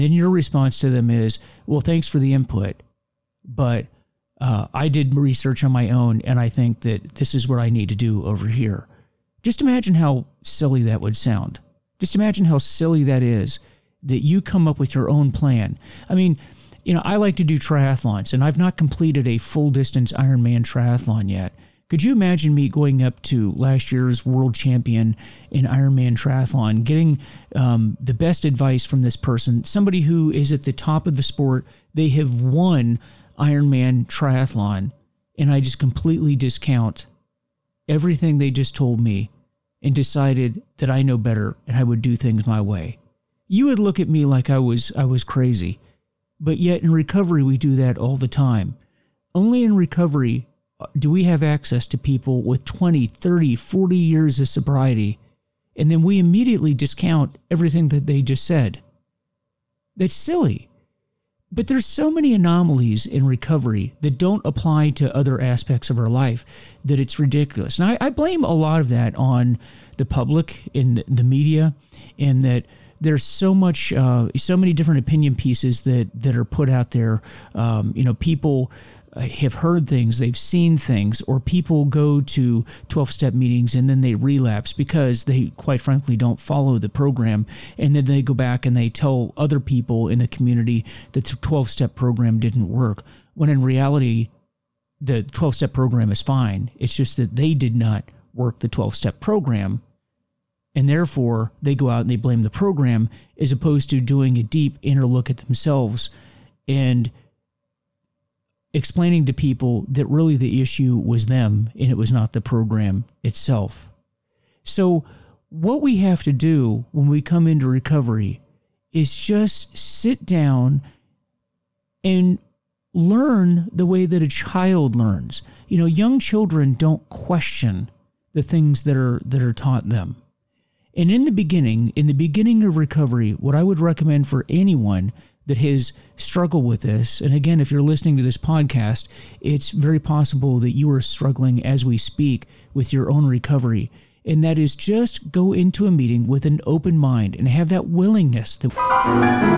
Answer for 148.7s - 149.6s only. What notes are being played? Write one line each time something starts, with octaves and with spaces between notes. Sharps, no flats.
C5 B5 D#6
G5 B5 C6 D6 F6 F#6
G2 A#2 B3
F#5 G#5 F#6 G#6 A6 D7
D#3 G#3 A#3 E4 F4 A4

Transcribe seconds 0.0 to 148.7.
then your response to them is well thanks for the input but uh, i did research on my own and i think that this is what i need to do over here just imagine how silly that would sound just imagine how silly that is that you come up with your own plan. I mean, you know, I like to do triathlons, and I've not completed a full distance Ironman triathlon yet. Could you imagine me going up to last year's world champion in Ironman triathlon, getting um, the best advice from this person, somebody who is at the top of the sport? They have won Ironman triathlon, and I just completely discount everything they just told me and decided that I know better and I would do things my way you would look at me like I was I was crazy. But yet in recovery we do that all the time. Only in recovery uh, do we have access to people with 20, 30, 40 years of sobriety and then we immediately discount everything that they just said. That's silly. But there's so many anomalies in recovery that don't apply to other aspects of our life that it's ridiculous. And I, I blame a lot of that on the public in the media, and that there's so much, uh, so many different opinion pieces that that are put out there. Um, you know, people have heard things, they've seen things, or people go to 12 step meetings and then they relapse because they, quite frankly, don't follow the program. And then they go back and they tell other people in the community that the 12 step program didn't work. When in reality, the 12 step program is fine. It's just that they did not work the 12 step program and therefore they go out and they blame the program as opposed to doing a deep inner look at themselves and explaining to people that really the issue was them and it was not the program itself. So, what we have to do when we come into recovery is just sit down and learn the way that a child learns. You know, young children don't question the things that are that are taught them. And in the beginning, in the beginning of recovery, what I would recommend for anyone that has struggled with this, and again, if you're listening to this podcast, it's very possible that you are struggling as we speak with your own recovery. And that is just go into a meeting with an open mind and have that willingness that